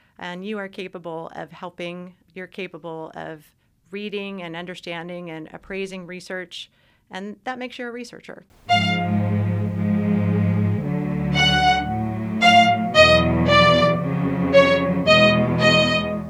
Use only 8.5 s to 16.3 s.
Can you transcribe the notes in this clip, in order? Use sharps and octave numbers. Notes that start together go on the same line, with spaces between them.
G#2 F3 G#3 F5
G#2 F3 G#3
D2 D3 F#3
F#5
A2 F#3
F5
E2 B2 F#3 D#5
D5
F2 C#3 F#3
C#5
E2 B2 G#3 D#5
D#5